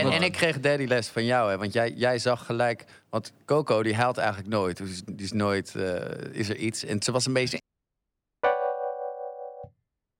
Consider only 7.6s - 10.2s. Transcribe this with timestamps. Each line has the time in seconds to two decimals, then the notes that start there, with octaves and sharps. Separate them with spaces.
8.44 B4 C#5 D5 F#5 G5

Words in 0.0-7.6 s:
En, en ik kreeg daddy les van jou, hè? Want jij, jij zag gelijk... Want Coco, die huilt eigenlijk nooit. Dus die is nooit... eh, is er iets? En ze was een beetje...